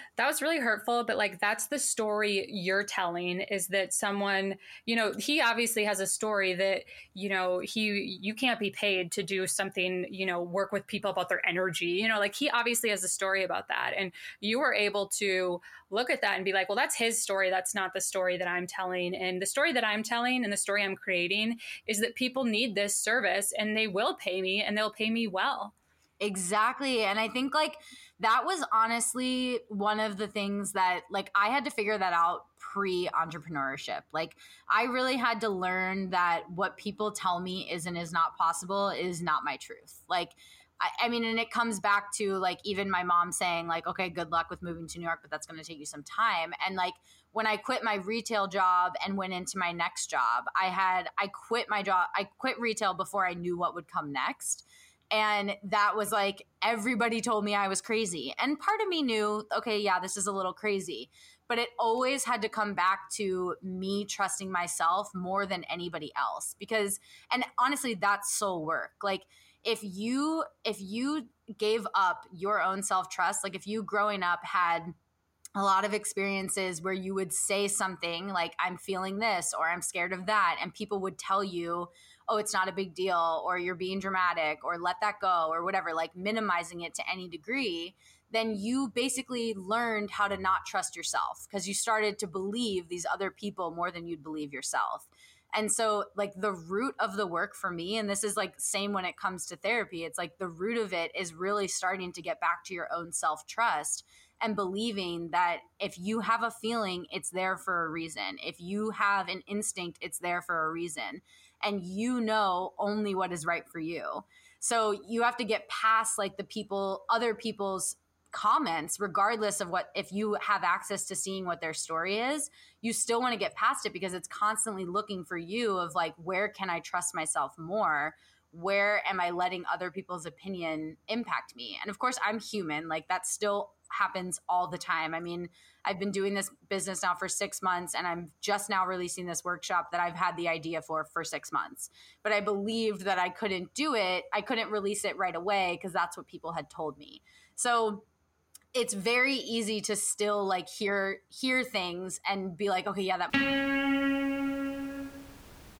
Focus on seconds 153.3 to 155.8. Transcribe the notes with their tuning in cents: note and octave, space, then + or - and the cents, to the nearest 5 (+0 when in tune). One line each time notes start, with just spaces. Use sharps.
C#4 -15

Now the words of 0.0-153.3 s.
that was really hurtful. But like, that's the story you're telling is that someone, you know, he obviously has a story that, you know, he, you can't be paid to do something, you know, work with people about their energy, you know, like he obviously has a story about that. And you were able to look at that and be like, well, that's his story. That's not the story that I'm telling. And the story that I'm telling and the story I'm creating is that people need this service and they will pay me and they'll pay me well. Exactly. And I think like that was honestly one of the things that like I had to figure that out pre entrepreneurship. Like I really had to learn that what people tell me is and is not possible is not my truth. Like I, I mean, and it comes back to like even my mom saying, like, okay, good luck with moving to New York, but that's going to take you some time. And like when I quit my retail job and went into my next job, I had, I quit my job, I quit retail before I knew what would come next. And that was like, everybody told me I was crazy. And part of me knew, okay, yeah, this is a little crazy. But it always had to come back to me trusting myself more than anybody else. Because, and honestly, that's soul work. Like, if you, if you gave up your own self trust, like if you growing up had, a lot of experiences where you would say something like, I'm feeling this or I'm scared of that. And people would tell you, oh, it's not a big deal or you're being dramatic or let that go or whatever, like minimizing it to any degree. Then you basically learned how to not trust yourself because you started to believe these other people more than you'd believe yourself. And so like the root of the work for me and this is like same when it comes to therapy it's like the root of it is really starting to get back to your own self-trust and believing that if you have a feeling, it's there for a reason. If you have an instinct, it's there for a reason. And you know only what is right for you. So you have to get past like the people, other people's comments, regardless of what, if you have access to seeing what their story is, you still want to get past it because it's constantly looking for you of like, where can I trust myself more? Where am I letting other people's opinion impact me? And of course, I'm human. Like, that's still happens all the time. I mean, I've been doing this business now for six months and I'm just now releasing this workshop that I've had the idea for for six months. But I believed that I couldn't do it. I couldn't release it right away because that's what people had told me. So it's very easy to still like hear hear things and be like okay yeah that